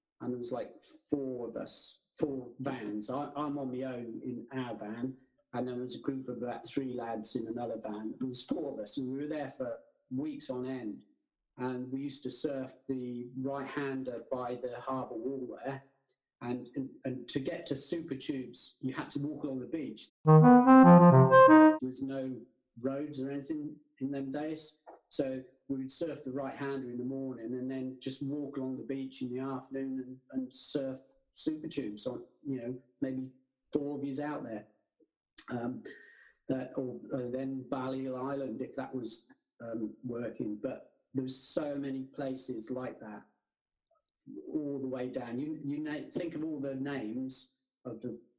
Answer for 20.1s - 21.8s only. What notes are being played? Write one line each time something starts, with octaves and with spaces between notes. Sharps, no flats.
D#3
B3
C4
F3
F3
C3
C5
D#4